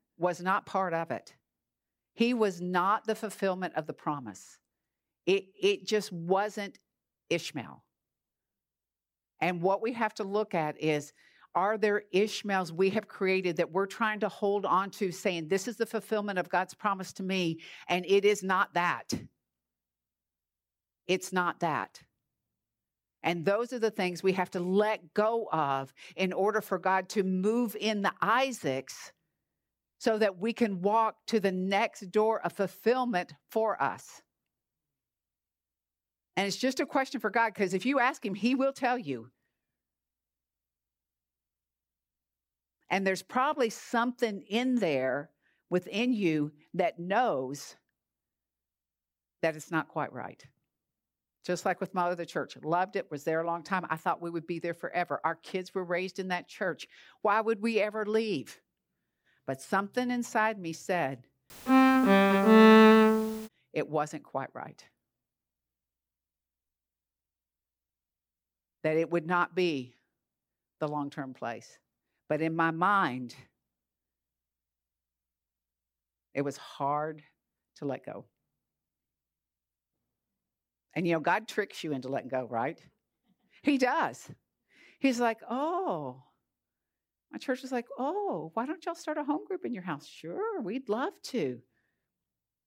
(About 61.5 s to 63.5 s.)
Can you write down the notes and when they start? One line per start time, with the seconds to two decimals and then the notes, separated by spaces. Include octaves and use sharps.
61.68 C4
62.06 G3
62.46 A3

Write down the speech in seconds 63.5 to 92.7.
it wasn't quite right. That it would not be the long term place. But in my mind, it was hard to let go. And you know, God tricks you into letting go, right? He does. He's like, oh, my church was like, oh, why don't y'all start a home group in your house? Sure, we'd love to.